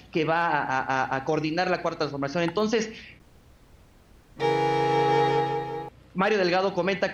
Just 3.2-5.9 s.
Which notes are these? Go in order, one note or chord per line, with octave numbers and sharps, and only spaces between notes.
C#3 E3 G#4 A#4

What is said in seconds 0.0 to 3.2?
que va a, a- a coordinar la cuarta transformación. Entonces,